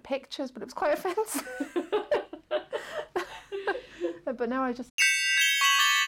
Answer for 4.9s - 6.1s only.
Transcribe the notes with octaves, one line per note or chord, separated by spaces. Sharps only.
G6 B6 C#7 E7 F7
G#6 E7 G7
C#6 B6 E7 F#7
D6 A6 G7